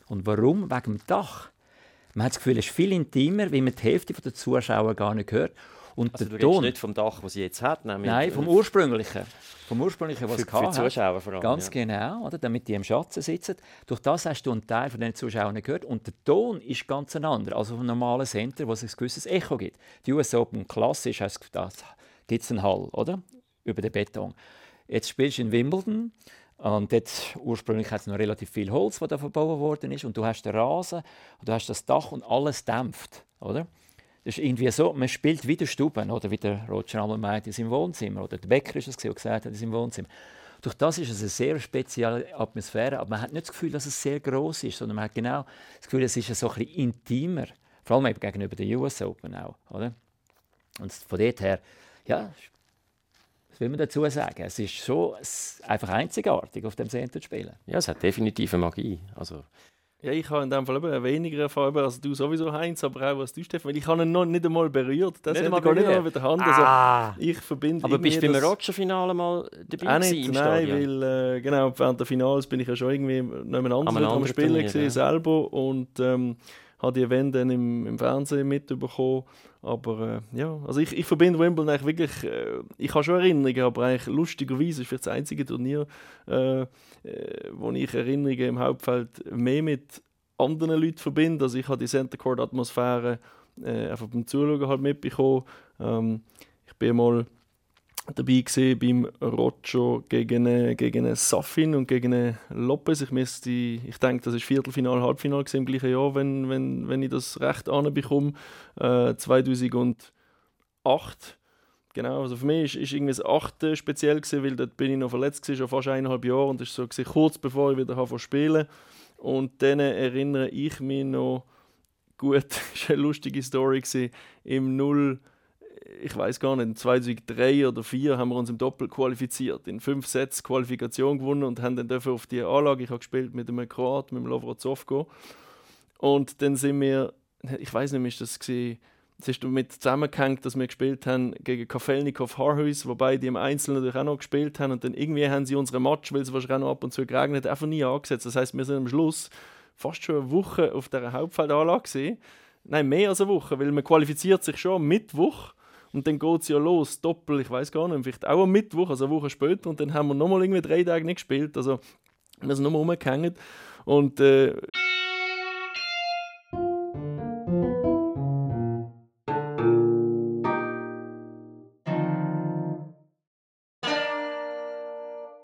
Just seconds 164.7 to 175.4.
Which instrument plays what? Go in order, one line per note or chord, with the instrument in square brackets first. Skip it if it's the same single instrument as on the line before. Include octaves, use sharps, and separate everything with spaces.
[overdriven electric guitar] F#4 [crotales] F6 E7
[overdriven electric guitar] F5 [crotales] D#7
[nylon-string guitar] F4
D3
A#3
F3
B3
E4
C#3
A#2
[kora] D3
A#2
D#4 G4
[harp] D3 D#3 F3 C4
[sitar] A#3 D4